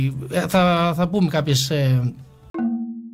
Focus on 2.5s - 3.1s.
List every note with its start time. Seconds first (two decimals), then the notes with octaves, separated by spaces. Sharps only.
2.54 E4
2.58 A#3
2.63 A3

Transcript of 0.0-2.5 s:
ε, Θα, θα πούμε κάποιες, ε,